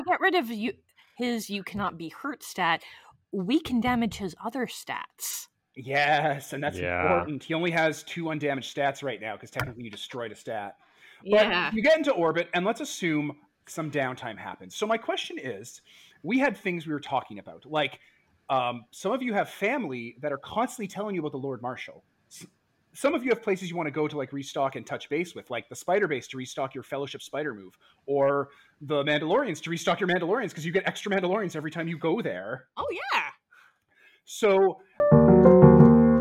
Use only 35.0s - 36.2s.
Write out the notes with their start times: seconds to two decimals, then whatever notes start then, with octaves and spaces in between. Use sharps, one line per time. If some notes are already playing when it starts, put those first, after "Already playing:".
Already playing: D5
35.12 D#2
35.28 F#3
35.45 F#3 C5
35.62 D#2
35.80 D#2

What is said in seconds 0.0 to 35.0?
we get rid of you, his "you cannot be hurt" stat, we can damage his other stats. yes, and that's Yeah. important. He only has two undamaged stats right now because technically you destroyed a stat. But Yeah. you get into orbit, and let's assume some downtime happens. So my question is, we had things we were talking about, like um, some of you have family that are constantly telling you about the Lord Marshal. Some of you have places you want to go to like restock and touch base with, like the Spider Base to restock your Fellowship Spider move, or the Mandalorians to restock your Mandalorians because you get extra Mandalorians every time you go there. Oh yeah. So